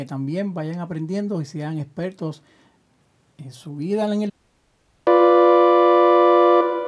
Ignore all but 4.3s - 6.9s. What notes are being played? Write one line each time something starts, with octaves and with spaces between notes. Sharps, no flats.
F4 B4 D5